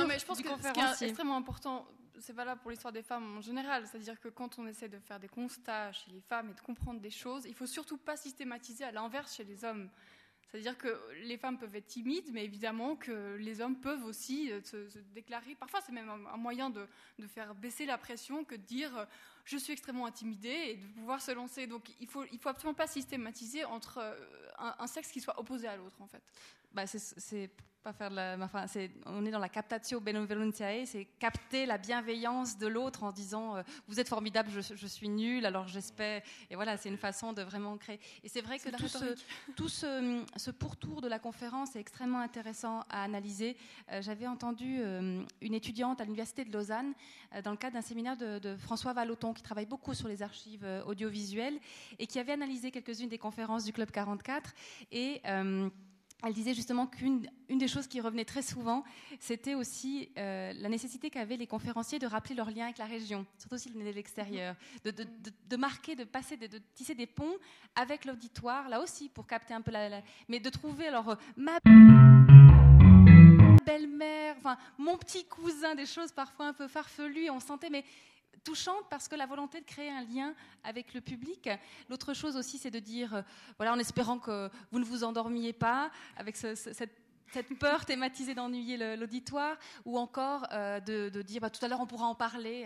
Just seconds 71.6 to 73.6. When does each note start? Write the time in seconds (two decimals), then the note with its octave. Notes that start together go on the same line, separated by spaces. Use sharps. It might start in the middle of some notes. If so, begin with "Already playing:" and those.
71.66 A3
71.88 C3
72.29 C#3
72.48 C#2
72.80 F#2
73.06 E3
73.39 G#2